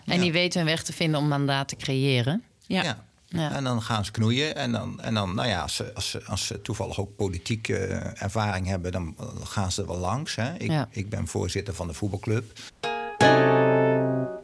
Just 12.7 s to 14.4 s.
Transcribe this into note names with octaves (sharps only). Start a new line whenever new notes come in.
A#3 G#4
C3 F#3 C#4 D#4 A4 D5 D#5 G#5